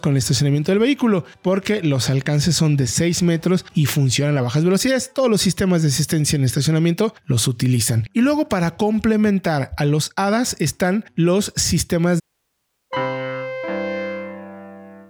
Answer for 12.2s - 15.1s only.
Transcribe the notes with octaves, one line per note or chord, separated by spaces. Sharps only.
C3 C5 B5
G2 E4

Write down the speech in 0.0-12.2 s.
con el estacionamiento del vehículo, porque los alcances son de 6 metros y funcionan a bajas velocidades. Todos los sistemas de asistencia en estacionamiento los utilizan. Y luego para complementar a los HADAS están los sistemas